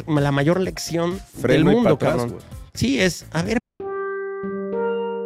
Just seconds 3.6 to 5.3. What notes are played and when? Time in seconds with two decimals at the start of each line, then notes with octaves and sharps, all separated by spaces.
3.80 G4
4.43 G3
4.73 A#4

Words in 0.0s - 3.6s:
la mayor lección Freno del mundo, atrás, cabrón. Sí, es, a ver,